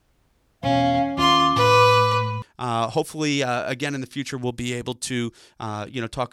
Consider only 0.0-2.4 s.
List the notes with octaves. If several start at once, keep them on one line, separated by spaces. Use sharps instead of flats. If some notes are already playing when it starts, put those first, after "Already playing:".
E1 B2 C#4 F5
D#2 C#4 F4 C6 D6
A2 B4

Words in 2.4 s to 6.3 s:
Uh, hopefully, uh, again in the future, we'll be able to uh, you know talk